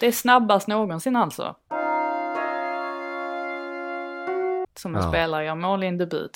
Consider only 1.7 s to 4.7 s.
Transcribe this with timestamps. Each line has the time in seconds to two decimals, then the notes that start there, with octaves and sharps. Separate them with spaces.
1.71 C#4 D#4 F4 F5
2.35 C#5 D#5 E5
4.27 F#4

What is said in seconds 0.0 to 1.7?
Det är snabbast någonsin alltså.